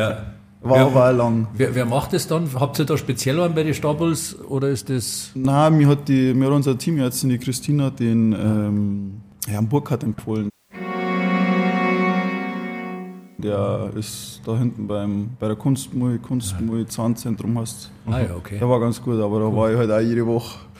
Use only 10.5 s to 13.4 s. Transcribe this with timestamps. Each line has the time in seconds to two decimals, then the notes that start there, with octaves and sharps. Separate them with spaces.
10.72 F#3 G3 A#3 C4 F#4